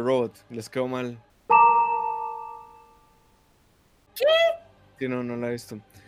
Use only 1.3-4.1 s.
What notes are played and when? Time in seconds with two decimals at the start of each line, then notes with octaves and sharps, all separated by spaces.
1.50 A#4 A5 A#5 D6 E7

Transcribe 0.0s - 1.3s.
Robot, les quedo mal.